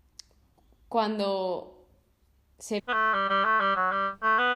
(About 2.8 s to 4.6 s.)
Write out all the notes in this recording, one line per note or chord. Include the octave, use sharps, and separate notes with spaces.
B3
A3
G3
G3
A3
G3
F#3
G3
A3
B3